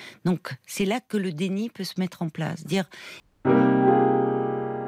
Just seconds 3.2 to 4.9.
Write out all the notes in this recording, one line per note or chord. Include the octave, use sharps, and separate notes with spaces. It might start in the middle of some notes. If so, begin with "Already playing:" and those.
C3 G3 A#3 D#4 G4
G4
F4 G#4